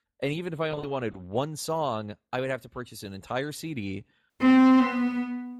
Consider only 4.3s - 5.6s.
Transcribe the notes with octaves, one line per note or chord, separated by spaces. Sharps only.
C4
B3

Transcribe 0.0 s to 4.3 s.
And even if I only wanted one song, I would have to purchase an entire CD,